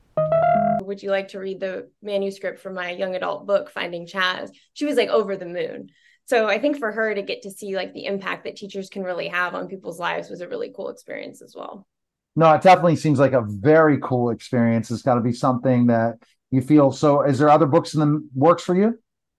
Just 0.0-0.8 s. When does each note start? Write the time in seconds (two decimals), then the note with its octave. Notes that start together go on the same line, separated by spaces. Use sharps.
0.17 D#3 D#5
0.32 E5
0.42 F5
0.55 G#3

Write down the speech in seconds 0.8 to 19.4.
Would you like to read the manuscript for my young adult book finding chaz? She was like over the moon. So i think for her to get to see like the impact that teachers can really have on people's lives was a really cool experience as well. No it definitely seems like a very cool experience. It's got to be something that you feel so is there other books in the works for you?